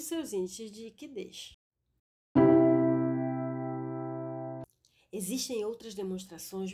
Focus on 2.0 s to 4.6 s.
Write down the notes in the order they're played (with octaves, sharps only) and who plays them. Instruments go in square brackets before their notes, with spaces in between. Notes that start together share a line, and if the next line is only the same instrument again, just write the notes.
[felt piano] C3 E4 G4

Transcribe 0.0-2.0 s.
seus índices de liquidez.